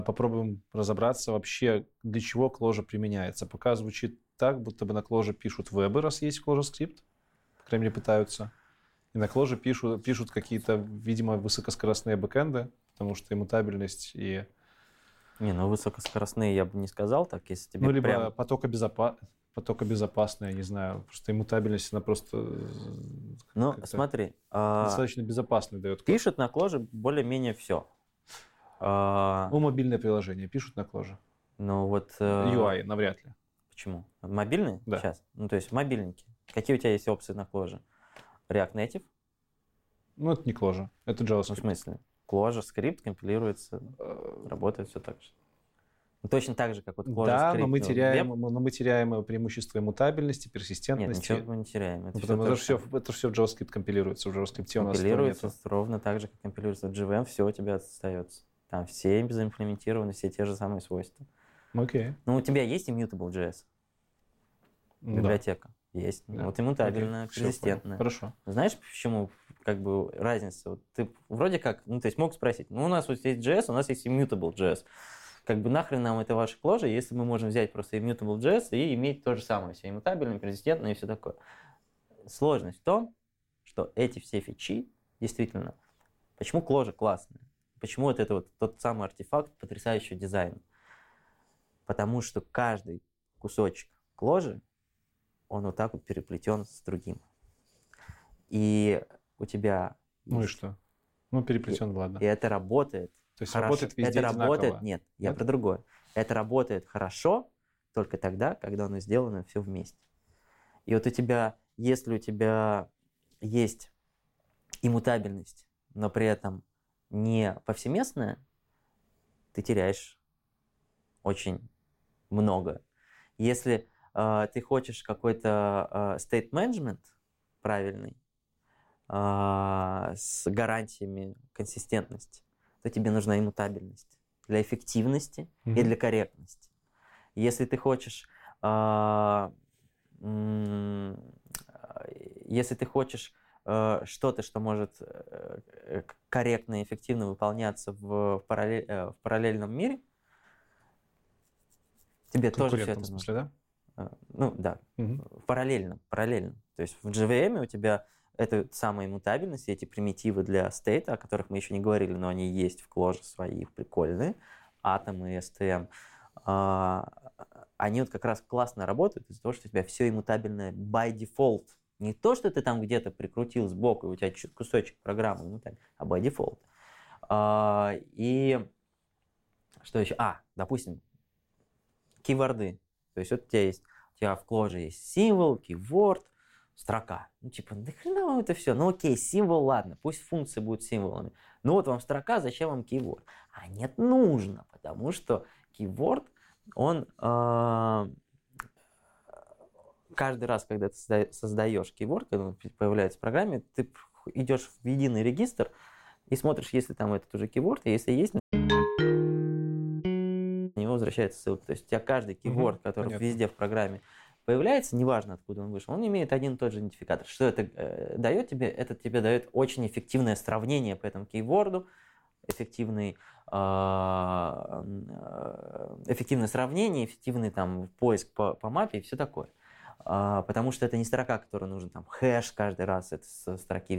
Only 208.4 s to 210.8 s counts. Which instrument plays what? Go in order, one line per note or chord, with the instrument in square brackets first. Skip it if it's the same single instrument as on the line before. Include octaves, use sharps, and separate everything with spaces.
[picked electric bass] D2 D3 G#3
[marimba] G#4 A#5 C6
[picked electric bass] D#3 [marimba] F4 A#4
[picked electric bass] F#3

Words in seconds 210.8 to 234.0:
него возвращается ссылка. То есть у тебя каждый keyword, Мгм, который понятно. везде в программе появляется, неважно откуда он вышел, он имеет один и тот же идентификатор. Что это э, дает тебе? Это тебе дает очень эффективное сравнение по этому кейворду, эффективный, а, э, эффективное сравнение, эффективный там поиск по, по мапе и все такое. А, потому что это не строка, которую нужно там хэш каждый раз это с строки